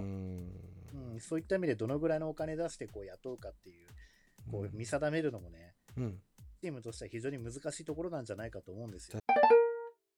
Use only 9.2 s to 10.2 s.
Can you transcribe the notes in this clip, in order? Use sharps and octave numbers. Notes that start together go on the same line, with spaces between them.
G5
D5
A5
A#4